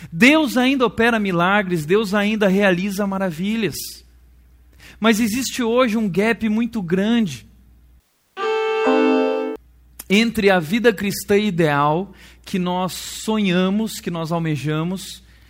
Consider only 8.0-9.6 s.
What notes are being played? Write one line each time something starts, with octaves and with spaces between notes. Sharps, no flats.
G4 A4
C4 D#4 B4